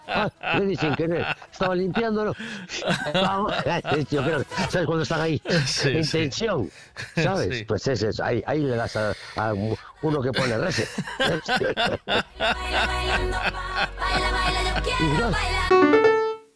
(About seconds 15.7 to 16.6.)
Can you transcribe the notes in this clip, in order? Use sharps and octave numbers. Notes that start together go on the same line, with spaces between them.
F#4
D4
A4
A4